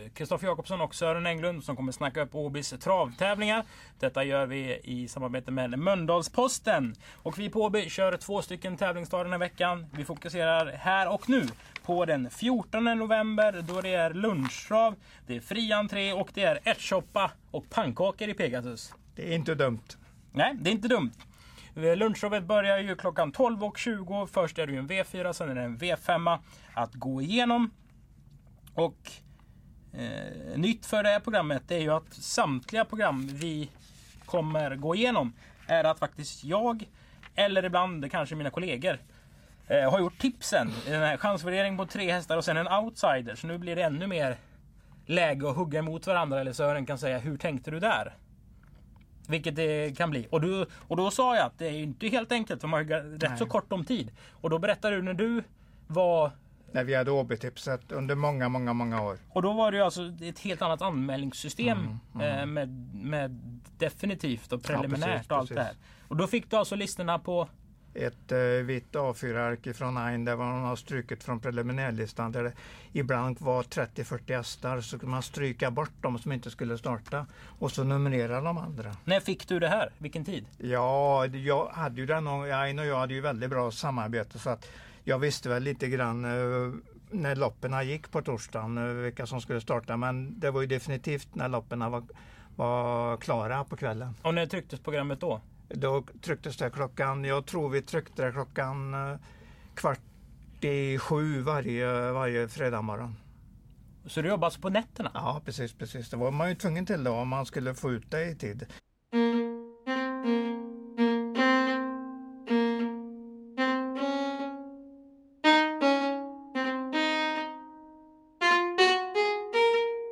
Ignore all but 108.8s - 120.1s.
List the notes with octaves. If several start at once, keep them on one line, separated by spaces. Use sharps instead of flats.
A#3
C4
A#3
A#3
C4
A#3
C4
C#4
D#4
C#4
C4
D#4
F4
F#4
G#4
A#4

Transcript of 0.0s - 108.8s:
Kristoffer Jakobsson och Sören Englund som kommer snacka upp Åbys travtävlingar. Detta gör vi i samarbete med Mölndalsposten. Och vi på Åby kör två stycken tävlingsdagar den här veckan. Vi fokuserar här och nu på den 14 november då det är lunchtrav, det är fri entré och det är ärtsoppa och pannkakor i Pegasus. Det är inte dumt. Nej, det är inte dumt. Eh, Lunchtravet börjar ju klockan 12.20. Först är det ju en V4, sen är det en V5 att gå igenom. Och eh, nytt för det här programmet är ju att samtliga program vi kommer gå igenom är att faktiskt jag, eller ibland kanske mina kollegor, eh, har gjort tipsen. Den här chansvärdering på tre hästar och sen en outsider. Så nu blir det ännu mer läge att hugga emot varandra. Eller Sören kan säga, hur tänkte du där? Vilket det kan bli. Och, du, och då sa jag att det är inte helt enkelt för man har rätt Nej. så kort om tid. Och då berättade du när du var... När vi hade OB-tipset under många, många, många år. Och då var det ju alltså ett helt annat anmälningssystem Mm, eh, med, med definitivt och preliminärt precis, och allt det här. precis. Och då fick du alltså listorna på... Ett eh, vitt A4-ark från Ain där man har strukit från preliminärlistan. Där det ibland var 30-40 hästar så kunde man stryka bort de som inte skulle starta. Och så numrera de andra. När fick du det här? Vilken tid? Ja, jag hade ju den och Ain och jag hade ju väldigt bra samarbete så att jag visste väl lite grann eh, när loppen gick på torsdagen eh, vilka som skulle starta. Men det var ju definitivt när loppen var, var klara på kvällen. Och när trycktes programmet då? Då trycktes det klockan, jag tror vi tryckte det klockan eh, kvart i sju varje, varje fredag morgon. Så du jobbar alltså på nätterna? Ja precis, precis. Det var man ju tvungen till då om man skulle få ut det i tid.